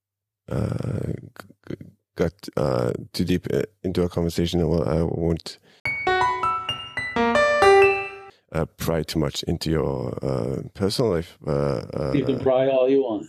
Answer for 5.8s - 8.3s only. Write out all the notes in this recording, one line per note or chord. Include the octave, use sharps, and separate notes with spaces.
C#7
F#4
B5
E6
F7
B6
A#3
D5
G4
E7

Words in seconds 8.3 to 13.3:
uh, pry too much into your uh, personal life. Uh, you can pry all you want.